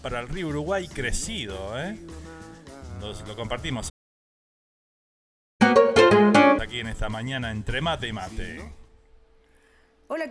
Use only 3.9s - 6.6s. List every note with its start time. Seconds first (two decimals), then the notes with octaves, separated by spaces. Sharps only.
5.61 A#3 B3 F#4
5.76 A#4 C#5
5.96 F4 A4 C5
6.11 G#3
6.35 C#4 D4